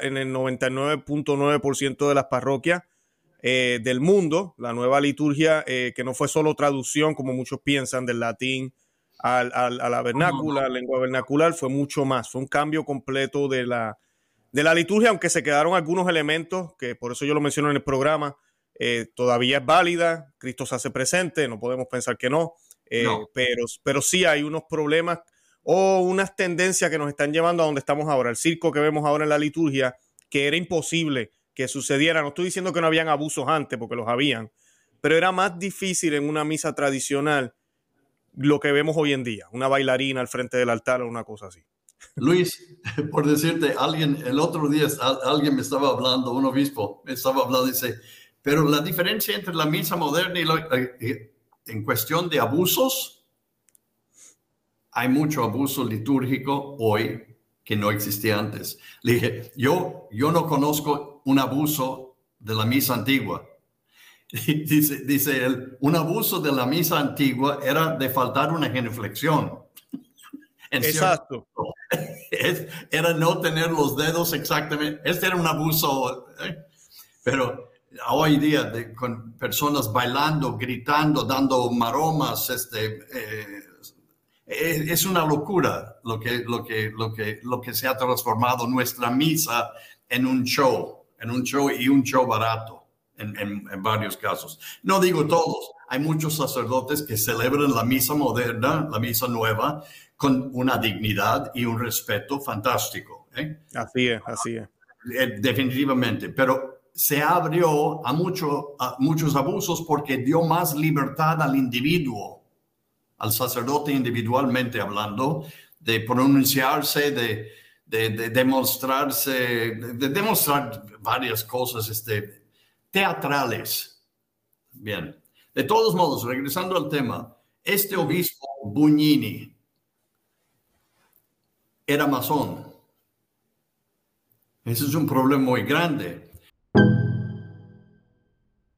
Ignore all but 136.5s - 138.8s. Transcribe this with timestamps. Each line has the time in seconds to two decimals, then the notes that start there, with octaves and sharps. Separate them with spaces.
136.75 G#2 B2 E3 G#3 G6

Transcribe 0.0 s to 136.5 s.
en el 99.9% de las parroquias eh, del mundo, la nueva liturgia eh, que no fue solo traducción, como muchos piensan, del latín a la vernácula, lengua vernacular, fue mucho más, fue un cambio completo de la, de la liturgia, aunque se quedaron algunos elementos, que por eso yo lo menciono en el programa, eh, todavía es válida, Cristo se hace presente, no podemos pensar que no, eh, Pero, pero sí hay unos problemas o unas tendencias que nos están llevando a donde estamos ahora, el circo que vemos ahora en la liturgia, que era imposible que sucediera. No estoy diciendo que no habían abusos antes, porque los habían, pero era más difícil en una misa tradicional lo que vemos hoy en día, una bailarina al frente del altar o una cosa así. Luis, por decirte, alguien, el otro día alguien me estaba hablando, un obispo me estaba hablando, dice, pero la diferencia entre la misa moderna y la, eh, eh, en cuestión de abusos, hay mucho abuso litúrgico hoy que no existía antes. Le dije, yo, yo no conozco un abuso de la misa antigua. dice, dice él, un abuso de la misa antigua era de faltar una genuflexión. Exacto. era no tener los dedos exactamente. Este era un abuso, ¿eh? pero hoy día con personas bailando, gritando, dando maromas, este, eh, es una locura lo que, lo, que, lo, que, lo que se ha transformado nuestra misa en un show, en un show y un show barato. En, en, varios casos. No digo todos, hay muchos sacerdotes que celebran la misa moderna, la misa nueva, con una dignidad y un respeto fantástico. ¿eh? Así es, así es. Eh, definitivamente, pero se abrió a, mucho, a muchos abusos porque dio más libertad al individuo, al sacerdote individualmente hablando, de pronunciarse, de, de, demostrarse, de, demostrar varias cosas este, teatrales. Bien, de todos modos, regresando al tema, este obispo Buñini, era masón. Ese es un problema muy grande,